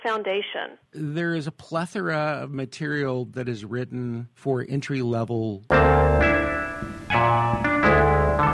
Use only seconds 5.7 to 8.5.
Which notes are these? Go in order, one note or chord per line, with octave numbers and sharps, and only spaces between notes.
D2 A#3 C4 A5
D4 E4 E5
A#2 D5 E5 F#5 G#5
D4
D2 G#3 E4
D3 A4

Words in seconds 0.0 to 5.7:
foundation. There is a plethora of material that is written for entry level